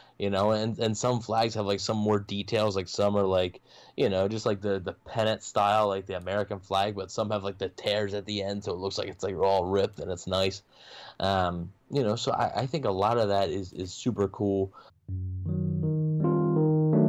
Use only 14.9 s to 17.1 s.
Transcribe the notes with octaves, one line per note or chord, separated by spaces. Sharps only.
F#2
D#3 F#3
D#3
G3 C4 F4
D#3
F#3 A3 D4